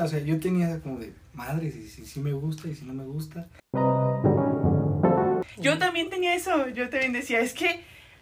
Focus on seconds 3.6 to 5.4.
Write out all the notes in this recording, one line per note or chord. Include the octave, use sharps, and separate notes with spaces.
C3 G3 B4 D#5 A#5
G#2 B2 D3 D#3 F#3 G3
C#4
F2 G#2 D3 D#3
F3 G3 A3 C4 A4
F#4